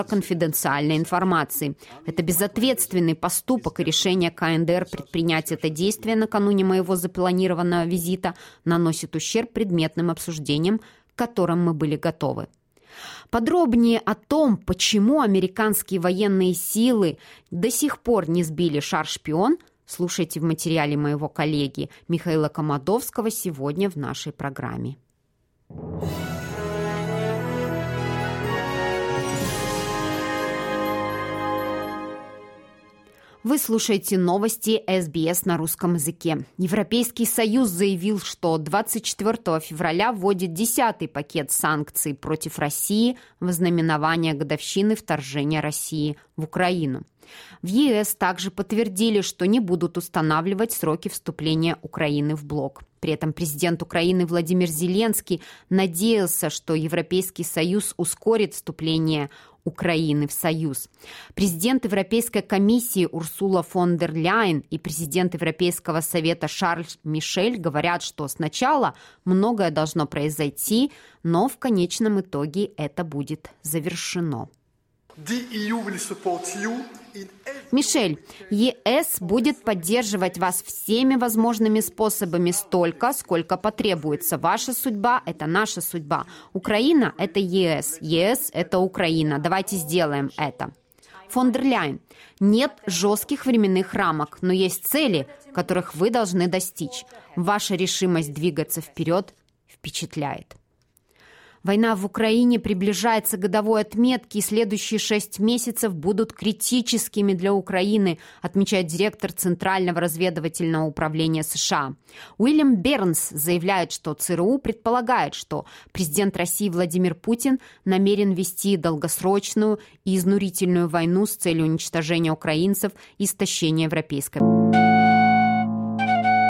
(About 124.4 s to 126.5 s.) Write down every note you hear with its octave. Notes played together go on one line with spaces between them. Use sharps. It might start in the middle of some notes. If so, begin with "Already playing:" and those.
Already playing: A2 E3 A3 C#4 F4
F#5
G5
F#5
F5
F#5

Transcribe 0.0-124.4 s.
конфиденциальной информации. Это безответственный поступок и решение КНДР предпринять это действие накануне моего запланированного визита наносит ущерб предметным обсуждениям, к которым мы были готовы. Подробнее о том, почему американские военные силы до сих пор не сбили шар-шпион, слушайте в материале моего коллеги Михаила Комадовского сегодня в нашей программе. Вы слушаете новости СБС на русском языке. Европейский Союз заявил, что 24 февраля вводит 10-й пакет санкций против России в знаменование годовщины вторжения России в Украину. В ЕС также подтвердили, что не будут устанавливать сроки вступления Украины в блок. При этом президент Украины Владимир Зеленский надеялся, что Европейский Союз ускорит вступление Украины в Союз. Президент Европейской комиссии Урсула фон дер Ляйен и президент Европейского совета Шарль Мишель говорят, что сначала многое должно произойти, но в конечном итоге это будет завершено. Мишель, ЕС будет поддерживать вас всеми возможными способами столько, сколько потребуется. Ваша судьба– это наша судьба. Украина– это ЕС. ЕС– это Украина. Давайте сделаем это. Фон дер Ляйн, нет жестких временных рамок, но есть цели, которых вы должны достичь. Ваша решимость двигаться вперед впечатляет. Война в Украине приближается к годовой отметке, и следующие шесть месяцев будут критическими для Украины, отмечает директор Центрального разведывательного управления США. Уильям Бернс заявляет, что ЦРУ предполагает, что президент России Владимир Путин намерен вести долгосрочную и изнурительную войну с целью уничтожения украинцев и истощения европейской